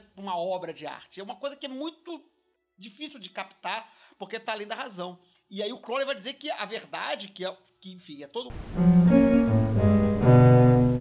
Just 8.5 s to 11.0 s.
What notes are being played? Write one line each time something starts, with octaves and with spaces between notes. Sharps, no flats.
F3 F#3
A#3 C#4
A2
G2 G#3
B2 D3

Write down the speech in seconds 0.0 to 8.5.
uma obra de arte. É uma coisa que é muito difícil de captar porque tá além da razão. E aí o Crowley vai dizer que a verdade, que, é, que enfim, é todo